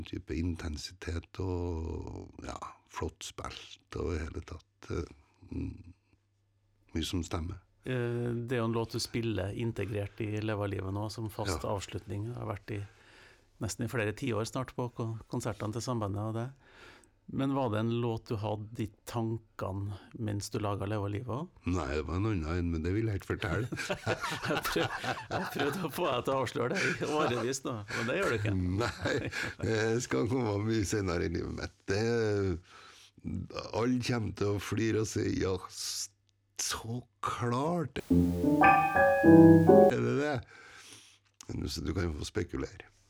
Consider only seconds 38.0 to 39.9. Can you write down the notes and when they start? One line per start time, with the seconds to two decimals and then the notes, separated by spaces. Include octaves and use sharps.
38.10 F2
38.43 D#3 D4
38.61 G5 G#5 D6 G6 A6 D#7
38.95 C#5 G5 G#6
39.23 G2 E3 D#4
39.67 G#3 G4 C#5 F#5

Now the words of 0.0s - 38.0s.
en type intensitet og ja, flott spilt og i hele tatt mm, mye som stemmer. Eh, Det er jo en låt du spiller integrert i Leva livet nå, som fast Ja. avslutning. Det har vært i nesten i flere tiår snart på konsertene til sambandet. og det. Men var det en låt du hadde i tankene mens du laga Leva livet òg? Nei, det var en annen en, men det vil jeg ikke fortelle. Jeg prøv- jeg prøvde å få deg til å avsløre det i årevis nå, men det gjør du ikke. Nei, det skal komme mye senere i livet mitt. Det, alle kommer til å flire og si ja, så klart